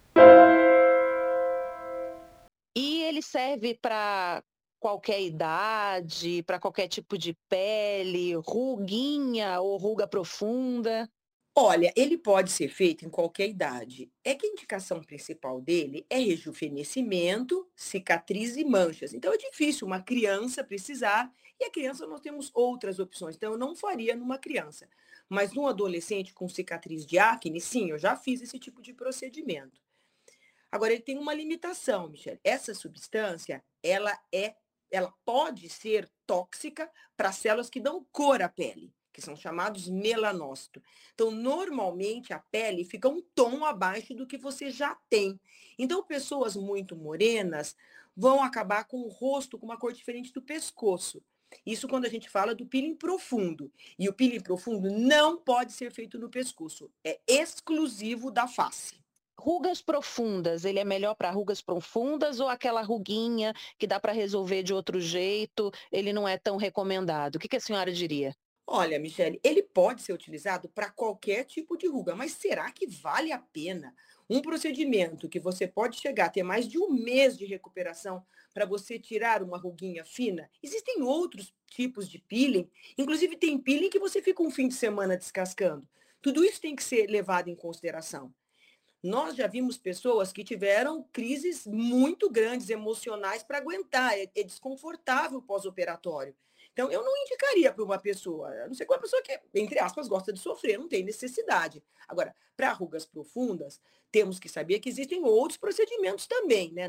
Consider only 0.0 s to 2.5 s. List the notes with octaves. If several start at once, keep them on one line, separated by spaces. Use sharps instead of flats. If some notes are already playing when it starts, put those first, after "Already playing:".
E4 C5 F5